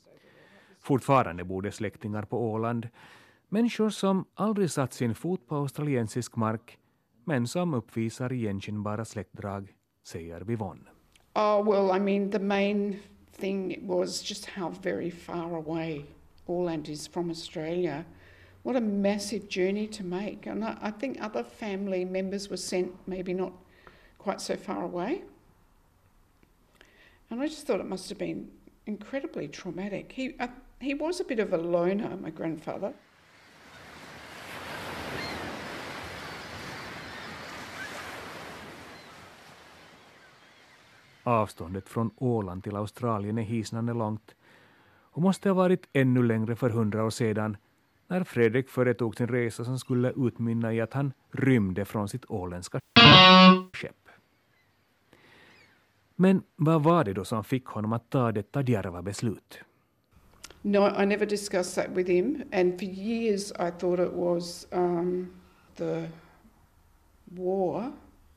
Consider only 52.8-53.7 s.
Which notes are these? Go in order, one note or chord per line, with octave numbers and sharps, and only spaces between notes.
A#3
D3
F#3